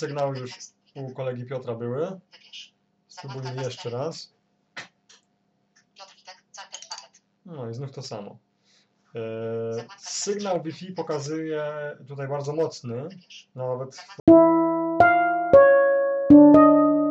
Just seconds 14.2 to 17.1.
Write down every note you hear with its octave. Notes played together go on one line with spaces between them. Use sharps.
E4
F5
C#5
D4
D#5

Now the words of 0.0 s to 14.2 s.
sygnały już. U kolegi Piotra były. Spróbujmy jeszcze 2 z 4. raz. No i znów to samo. E, sygnał Wi-Fi pokazuje tutaj bardzo mocny, nawet w